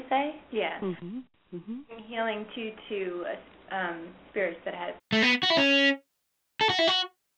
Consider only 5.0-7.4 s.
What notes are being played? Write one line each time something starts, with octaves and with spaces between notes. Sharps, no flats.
A3
B3
F#4
E4
C#4
A4
F#4
E4
F#4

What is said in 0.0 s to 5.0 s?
you say? Yeah. Mm-hmm. Mm-hmm. And healing to to uh, um, spirits that have